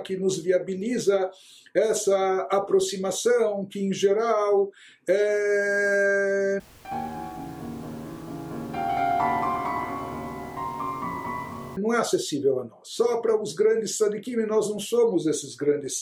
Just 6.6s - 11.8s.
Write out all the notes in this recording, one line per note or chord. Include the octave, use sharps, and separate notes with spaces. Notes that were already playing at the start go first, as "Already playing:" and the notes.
G5
D#2 F#5 G#5
E3
C#3
D#2
D#2
E3
C#3
D#2
E1 F5 G5
F#5
C#3 F5 G5
D#2 A5 B5
E1 C6 D6
E1 B5 C#6
C#3
D#2
E1
F#1 A#5 C6
C#3 C6 D6
F2 B5 C#6
F#1 B5 C#6
F#1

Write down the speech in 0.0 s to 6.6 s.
que nos viabiliza essa aproximação que, em geral, é,